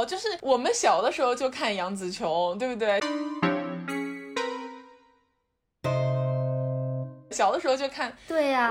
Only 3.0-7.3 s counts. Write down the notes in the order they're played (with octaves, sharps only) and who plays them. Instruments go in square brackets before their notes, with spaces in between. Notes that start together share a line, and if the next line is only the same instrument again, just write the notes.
[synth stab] D4 D#4 D5 B5 C6
F3 C4 D4 E4 G4 C#5
C#4 G#4 B6 C#7
C4 A#4 B4 A#5 B5
[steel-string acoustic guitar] C3 D#4 C5